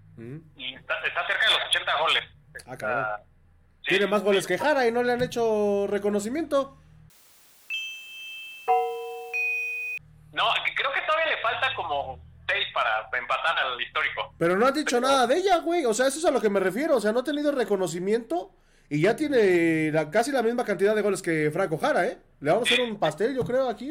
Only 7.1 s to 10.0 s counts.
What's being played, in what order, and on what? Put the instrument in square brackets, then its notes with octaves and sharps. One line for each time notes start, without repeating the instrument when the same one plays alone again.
[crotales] E7 G7
[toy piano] A#4 F#5 B5
[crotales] D#7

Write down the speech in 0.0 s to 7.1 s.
Mm. Y está, está cerca de los 80 goles. Ah, Está- cabrón. sí. Tiene más goles que Jara y no le han hecho reconocimiento.